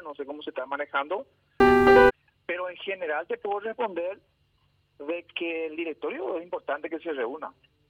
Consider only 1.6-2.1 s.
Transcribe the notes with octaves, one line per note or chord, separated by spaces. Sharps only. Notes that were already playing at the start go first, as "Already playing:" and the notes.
Already playing: B2 G4
G4
B4